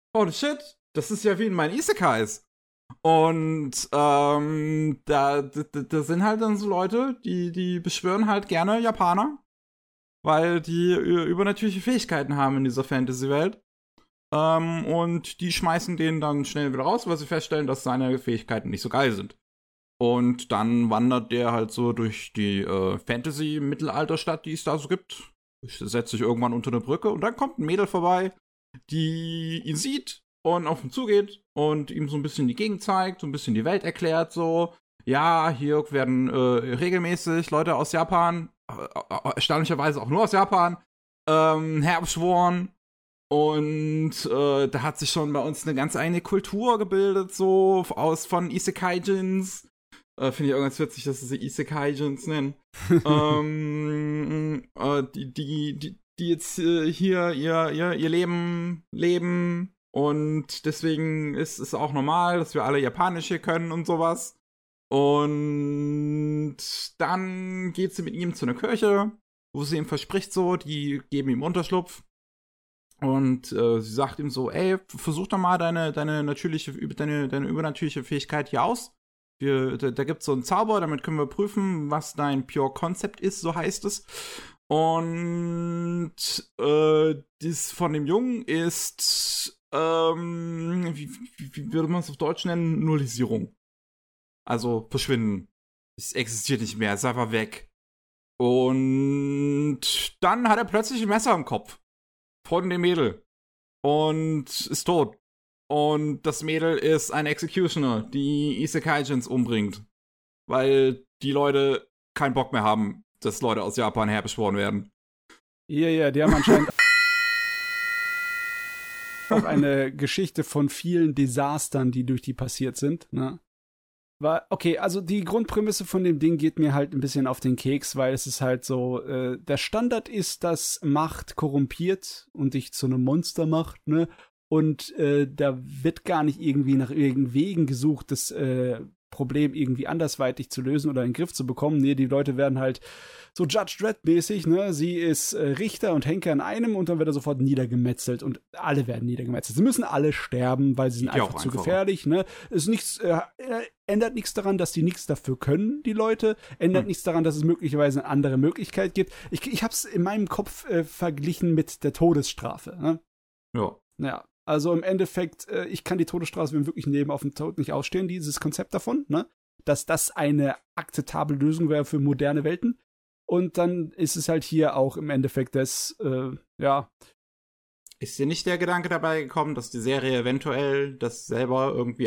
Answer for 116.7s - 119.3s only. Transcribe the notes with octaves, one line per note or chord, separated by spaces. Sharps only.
F6 A#6 B6 D#7